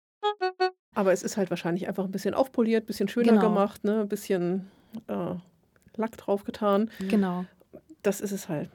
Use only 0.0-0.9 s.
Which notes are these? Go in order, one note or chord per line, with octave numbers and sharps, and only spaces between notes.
G#4
F#4
F#4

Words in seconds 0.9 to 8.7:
Aber es ist halt wahrscheinlich einfach ein bisschen aufpoliert, ein bisschen schöner genau. gemacht, ne? ein bisschen äh, Lack draufgetan. Genau. Das ist es halt.